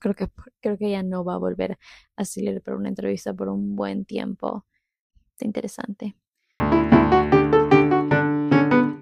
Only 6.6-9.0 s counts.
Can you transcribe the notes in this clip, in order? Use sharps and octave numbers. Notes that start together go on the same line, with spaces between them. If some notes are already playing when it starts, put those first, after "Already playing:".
Already playing: D2
E4
D2 E4
F#4
D3 G4
A4
D3 G4
F#4
D3 D4
D3 C#4
B3